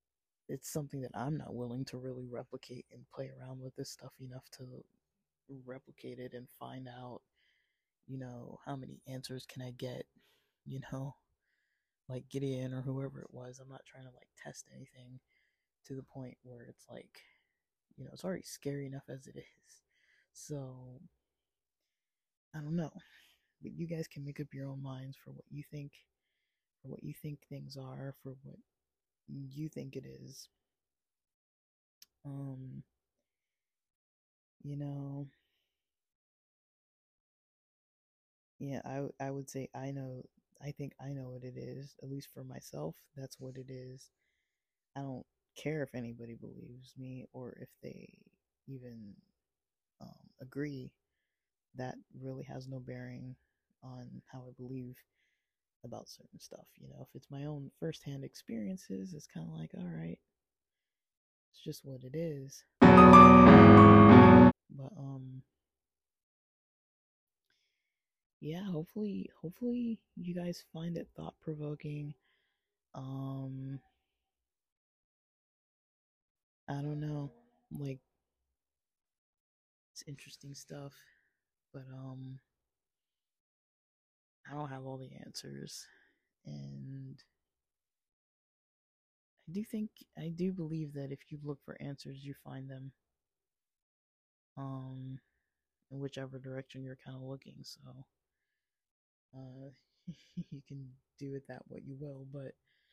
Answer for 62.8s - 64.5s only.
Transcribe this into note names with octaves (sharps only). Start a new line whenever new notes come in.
E2 B2 F#3
D#6
D6
G#1 G#2 E3
C#6
E2 B2 F#3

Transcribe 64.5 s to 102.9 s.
But um, yeah, hopefully, hopefully you guys find it thought provoking. Um, I don't know, like it's interesting stuff, but um, I don't have all the answers, and I do think I do believe that if you look for answers, you find them. Um, in whichever direction you're kind of looking. So, uh, you can do with that what you will. But,